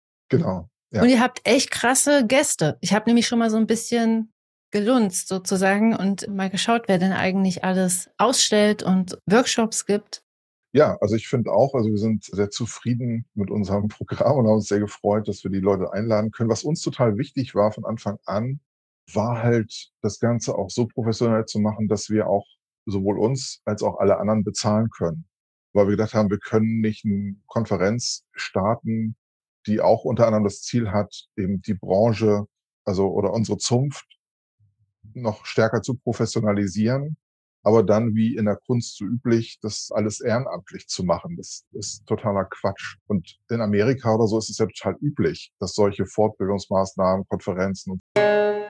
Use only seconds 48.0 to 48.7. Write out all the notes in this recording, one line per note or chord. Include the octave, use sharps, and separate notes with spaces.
G#3